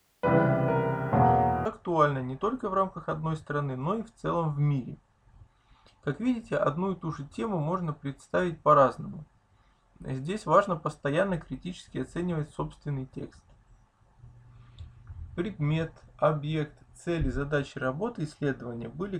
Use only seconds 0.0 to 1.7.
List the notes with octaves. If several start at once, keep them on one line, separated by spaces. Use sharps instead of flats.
C#2 C3 E3 G3 B4
A#4
E2 B2 F#3 A#3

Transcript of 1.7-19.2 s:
актуально не только в рамках одной страны, но и в целом в мире. Как видите, одну и ту же тему можно представить по-разному. Здесь важно постоянно критически оценивать собственный текст. Предмет, объект, цели, задачи работы исследования были